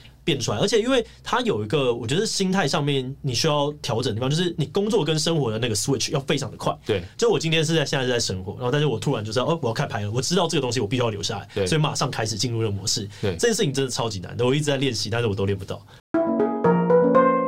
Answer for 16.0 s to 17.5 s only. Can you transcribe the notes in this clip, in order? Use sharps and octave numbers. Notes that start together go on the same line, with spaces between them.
E4
A#3 C#4
G#4
F3 A#4
B4
A#3 C#4
C5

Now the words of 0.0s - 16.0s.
变出来。而且，因为他有一个，我觉得心态上面你需要调整的地方，就是你工作跟生活的那个 switch 要非常的快。对，就我今天是在现在是在生活，然后但是我突然就知道哦，我要开拍了，我知道这个东西我必须要留下来，所以马上开始进入这个模式。对，这件事情真的超级难的，我一直在练习，但是我都练不到。